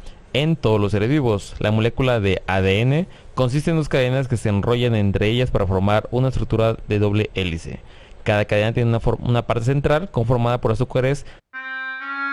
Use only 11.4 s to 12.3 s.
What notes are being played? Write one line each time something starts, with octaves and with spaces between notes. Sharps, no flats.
C4
C#4